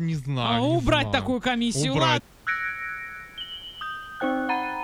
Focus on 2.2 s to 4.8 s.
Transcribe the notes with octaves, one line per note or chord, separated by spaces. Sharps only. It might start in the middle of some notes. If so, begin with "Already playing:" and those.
E6 F#6 G#6 A#6 C#7 D7
F#7 G7
D#6 G6
C4 D#4 C5 G5 F#6
F#5 A#5 B5 A6 D#7